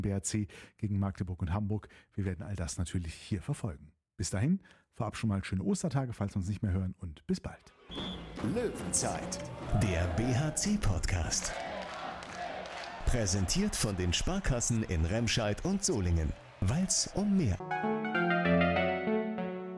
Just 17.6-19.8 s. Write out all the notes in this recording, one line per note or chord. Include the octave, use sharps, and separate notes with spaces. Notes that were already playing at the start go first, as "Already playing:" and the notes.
Already playing: D#3 F#3
F#5 G#5
A3
F#5
F3 F5 G5
D#5 F5
F2 D5 E5
D#5 F5
F#3 E5 F#5
A3
F#3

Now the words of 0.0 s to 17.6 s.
BRC gegen Magdeburg und Hamburg. Wir werden all das natürlich hier verfolgen. Bis dahin, vorab schon mal schöne Ostertage, falls wir uns nicht mehr hören und bis bald. Löwenzeit, der BHC-Podcast. Präsentiert von den Sparkassen in Remscheid und Solingen. Weil es um mehr